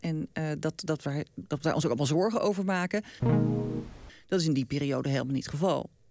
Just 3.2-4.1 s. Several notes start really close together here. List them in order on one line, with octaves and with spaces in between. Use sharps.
B2 A#3 D#3 G#3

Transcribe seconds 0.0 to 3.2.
En uh, dat, dat, wij, dat ons ook allemaal zorgen over maken.